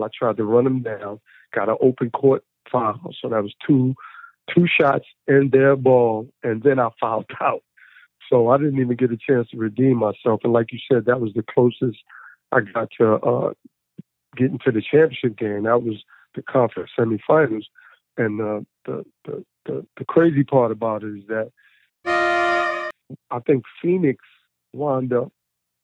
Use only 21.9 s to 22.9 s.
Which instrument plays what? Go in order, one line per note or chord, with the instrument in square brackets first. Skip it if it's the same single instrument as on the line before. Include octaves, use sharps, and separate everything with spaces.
[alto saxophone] F4 [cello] D5 D#5